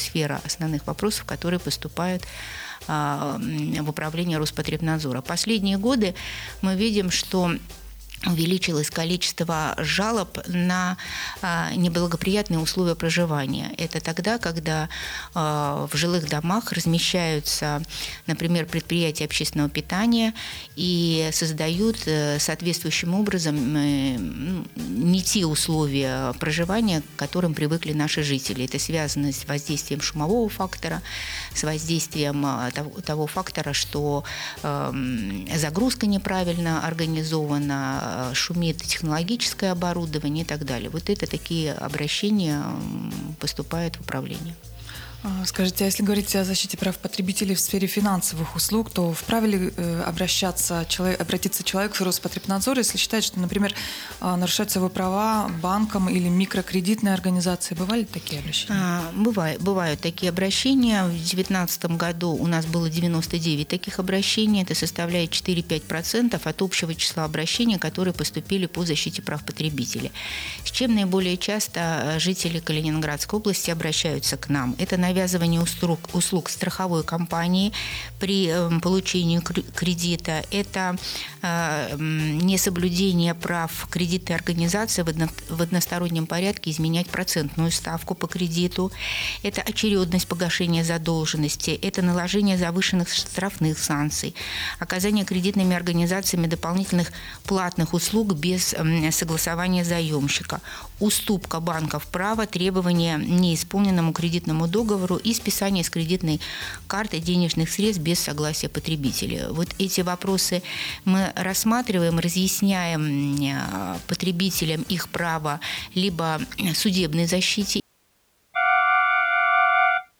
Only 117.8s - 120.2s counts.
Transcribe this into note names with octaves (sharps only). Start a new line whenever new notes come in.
F5 F#5 D6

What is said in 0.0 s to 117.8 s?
сфера основных вопросов, которые поступают а, в управление Роспотребнадзора. Последние годы мы видим, что увеличилось количество жалоб на а, неблагоприятные условия проживания. Это тогда, когда а, в жилых домах размещаются, например, предприятия общественного питания и создают э, соответствующим образом э, ну, не те условия проживания, к которым привыкли наши жители. Это связано с воздействием шумового фактора, с воздействием а, того фактора, что эм, загрузка неправильно организована, шумит технологическое оборудование и так далее. Вот это такие обращения поступают в управление. А, скажите, а если говорить о защите прав потребителей в сфере финансовых услуг, то вправе ли э, обращаться, человек, обратиться человек в Роспотребнадзор, если считает, что, например, а, нарушаются его права банком или микрокредитной организацией? Бывали такие обращения? А, бывают, бывают такие обращения. В 2019 году у нас было 99 таких обращений. Это составляет 4-5% от общего числа обращений, которые поступили по защите прав потребителей. С чем наиболее часто жители Калининградской области обращаются к нам? Это, наверное, навязывание услуг, услуг страховой компании при эм, получении кредита, это э, несоблюдение прав кредитной организации в одностороннем порядке изменять процентную ставку по кредиту, это очередность погашения задолженности, это наложение завышенных штрафных санкций, оказание кредитными организациями дополнительных платных услуг без эм, согласования заемщика, уступка банков права требования неисполненному кредитному договору договору и списание с кредитной карты денежных средств без согласия потребителя. Вот эти вопросы мы рассматриваем, разъясняем э, потребителям их право либо судебной защите,